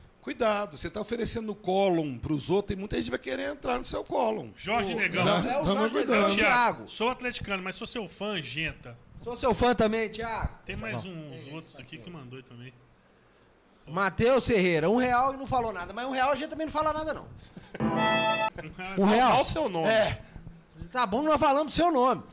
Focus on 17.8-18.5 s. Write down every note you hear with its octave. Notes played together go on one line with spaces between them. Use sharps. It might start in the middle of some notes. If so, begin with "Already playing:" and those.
Already playing: D2 C3 E3
E5 A5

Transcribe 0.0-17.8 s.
cuidado, você está oferecendo o Column para os outros e muita gente vai querer entrar no seu Column. Jorge Negão. Não. É o Jorge cuidando. Negão, Thiago. Sou atleticano, mas sou seu fã, Genta. Sou seu fã também, Thiago. Tem mais uns outros aqui que mandou também. Matheus Ferreira, um real e não falou nada. Mas um real a gente também não fala nada, não.